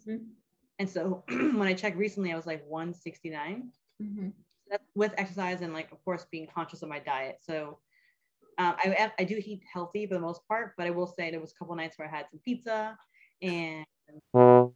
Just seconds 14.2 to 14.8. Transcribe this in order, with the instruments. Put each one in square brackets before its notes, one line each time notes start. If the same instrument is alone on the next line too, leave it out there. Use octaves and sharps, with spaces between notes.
[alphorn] B2